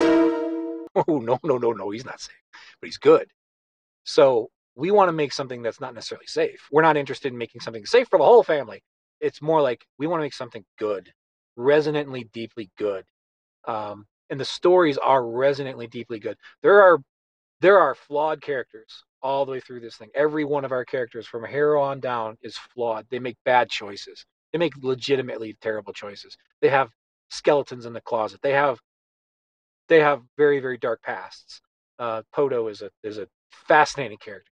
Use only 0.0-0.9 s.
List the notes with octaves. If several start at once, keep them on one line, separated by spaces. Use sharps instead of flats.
D#4 E4 A#4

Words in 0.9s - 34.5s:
Oh no no no no, he's not safe, but he's good. So we want to make something that's not necessarily safe. We're not interested in making something safe for the whole family it's more like we want to make something good, resonantly deeply good. Um, and the stories are resonantly deeply good. There are there are flawed characters all the way through this thing. Every one of our characters from hero on down is flawed. They make bad choices. They make legitimately terrible choices. They have skeletons in the closet. They have they have very very dark pasts. Uh, Podo is a is a fascinating character.